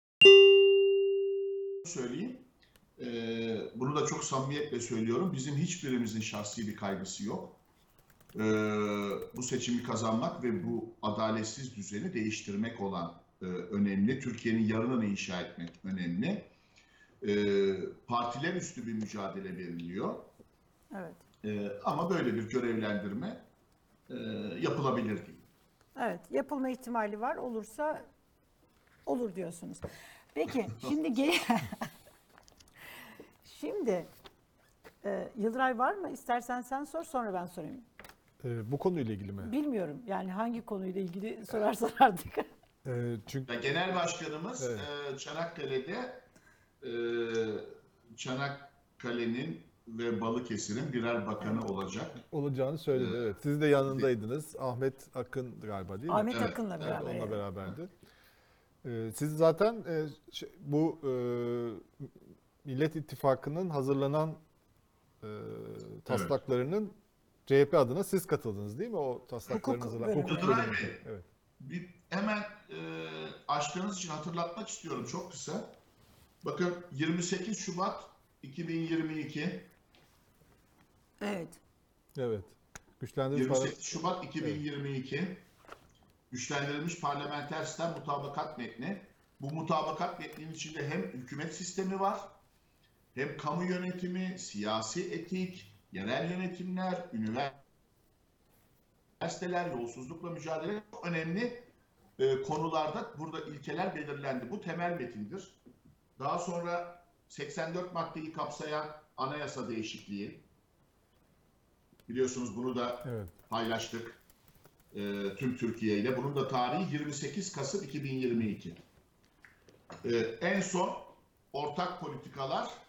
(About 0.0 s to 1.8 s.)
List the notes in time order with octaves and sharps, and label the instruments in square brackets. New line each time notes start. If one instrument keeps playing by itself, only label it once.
[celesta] G4 F7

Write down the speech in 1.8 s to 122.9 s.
söyleyeyim, e, bunu da çok samimiyetle söylüyorum, bizim hiçbirimizin şahsi bir kaygısı yok. E, bu seçimi kazanmak ve bu adaletsiz düzeni değiştirmek olan e, önemli. Türkiye'nin yarınını inşa etmek önemli. E, partiler üstü bir mücadele veriliyor. Evet. E, ama böyle bir görevlendirme e, yapılabilir değil. Evet, yapılma ihtimali var. Olursa olur diyorsunuz. Peki, şimdi ge- Şimdi e, Yıldıray var mı? İstersen sen sor, sonra ben sorayım. Ee, bu konuyla ilgili mi? Bilmiyorum. Yani hangi konuyla ilgili sorarsan artık. Ee, çünkü Genel Başkanımız Evet. e, Çanakkale'de e, Çanakkale'nin ve Balıkesir'in birer bakanı olacak. olacağını söyledi. Evet. Siz de yanındaydınız. Ahmet Akın galiba değil mi? Ahmet Evet. Akın'la Evet, beraber. onunla beraberdi. Ee, siz zaten e, şey- bu e, Millet İttifakı'nın hazırlanan e, taslaklarının CHP adına siz katıldınız değil mi? O taslakların Hukuk hazırlan- bölümü. hukuk Yıldıray bölümü. Bey. Evet. Bir, hemen e, açtığınız için hatırlatmak istiyorum çok kısa. Bakın 28 Şubat 2022, Evet. Evet. Güçlendirilmiş 28 Şubat 2022 güçlendirilmiş parlamenter sistem mutabakat metni. Bu mutabakat metninin içinde hem hükümet sistemi var, hem kamu yönetimi, siyasi etik, yerel yönetimler, üniversiteler, yolsuzlukla mücadele çok önemli e, konularda burada ilkeler belirlendi. Bu temel metindir. Daha sonra 84 maddeyi kapsayan anayasa değişikliği. Biliyorsunuz bunu da Evet. paylaştık e, tüm Türkiye ile. Bunun da tarihi 28 Kasım 2022. E, en son ortak politikalar